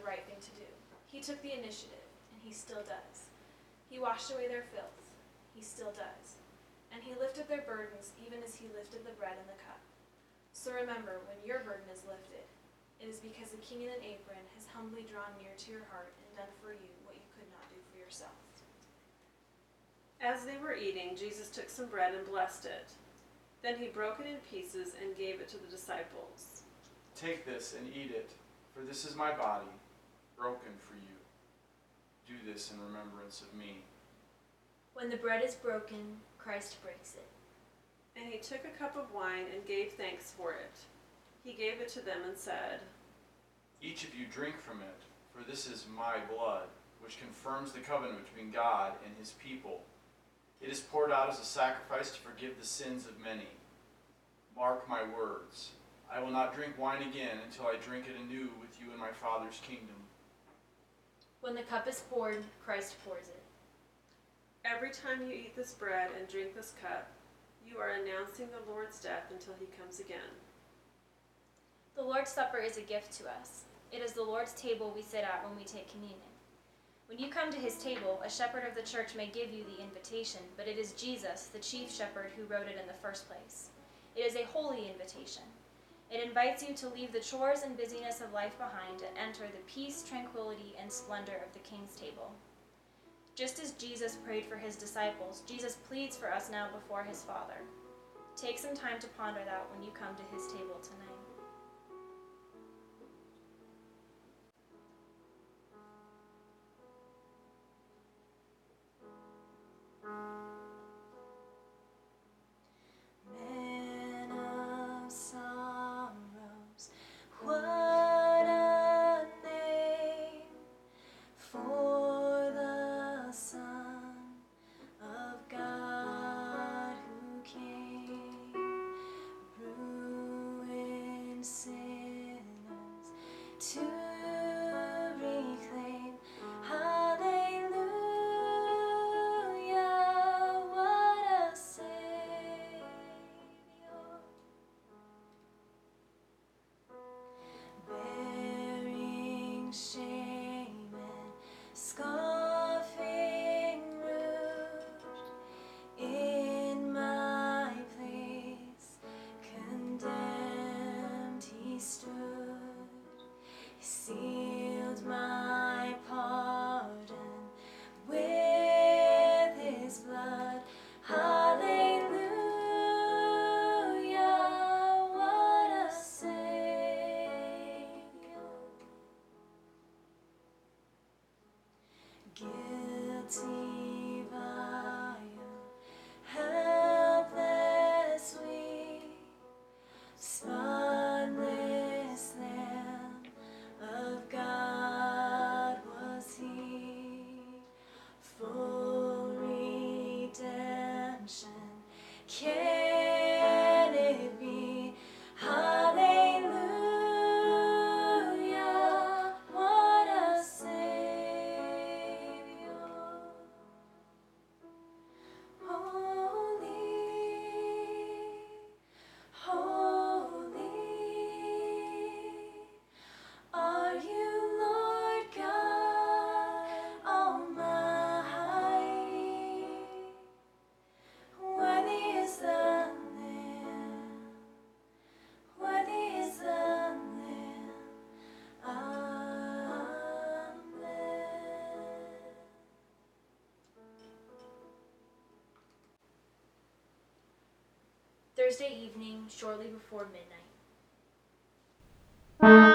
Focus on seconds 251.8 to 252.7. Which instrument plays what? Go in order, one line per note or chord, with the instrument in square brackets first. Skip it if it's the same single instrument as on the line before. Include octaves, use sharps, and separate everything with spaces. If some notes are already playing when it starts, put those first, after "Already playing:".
[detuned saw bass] A3 [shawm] D#4